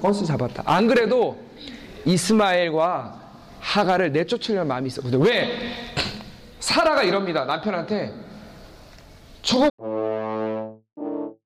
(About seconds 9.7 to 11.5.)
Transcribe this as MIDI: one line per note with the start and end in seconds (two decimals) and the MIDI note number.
9.81 10.74 45
10.98 11.25 45
10.98 11.25 51
10.98 11.25 62